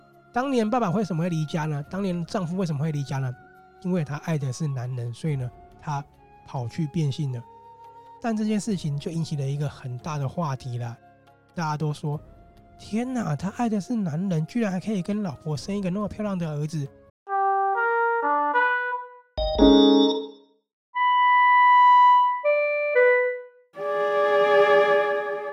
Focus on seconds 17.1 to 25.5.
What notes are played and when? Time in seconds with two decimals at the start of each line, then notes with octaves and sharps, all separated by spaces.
17.29 G4
17.75 A#4
18.22 D4
18.54 B4
19.38 G1 D#5
19.59 G#3 C#4 D#4 A4 A#5
20.96 B5
22.44 D5
22.95 B4
23.79 G#4 D5